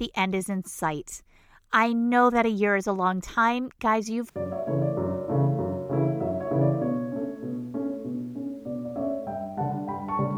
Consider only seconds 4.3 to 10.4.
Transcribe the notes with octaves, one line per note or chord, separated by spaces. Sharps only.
F#2 D5
C#5 E5
C#3 E3 A3 E4 C#5
D5
F#2
C#3 E3 A3 E4
F#2
C#3 E3 A3 E4
F#2 C#5 E5
C#5 E5
C#3 E3 A3 E4
D5
B2 C#5
A3 C#4
B2
A3 C#4
B2
A3 C#4
B2 D5
D5
A3 C#4 C#5 E5
G2 E5 G5
D3 G3 F#5 A5
G2 G5 B5
A5 C#6
D3 G3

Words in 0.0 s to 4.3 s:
the end is in sight. I know that a year is a long time. Guys, you've